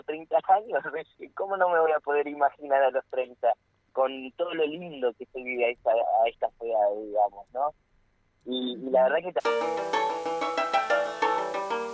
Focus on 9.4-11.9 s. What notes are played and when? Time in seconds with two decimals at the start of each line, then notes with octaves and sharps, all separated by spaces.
9.45 A#3 A#4 D5
9.61 E3
9.77 G3
9.93 E3 A4 C#5
10.10 E3
10.26 E3
10.41 E3 C#5 E5
10.57 E3 E5 G5
10.73 A3 E5 G5
10.90 E3 D5 F5
11.05 A3
11.22 E3 A4 C#5
11.38 G3
11.54 G3
11.70 A#3